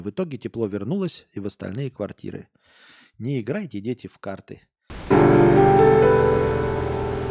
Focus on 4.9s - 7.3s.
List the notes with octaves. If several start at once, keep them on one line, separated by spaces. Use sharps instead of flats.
E1 E2 D3 G3 F4
F4
G4
A4
B4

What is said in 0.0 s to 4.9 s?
В итоге тепло вернулось и в остальные квартиры. Не играйте, дети, в карты.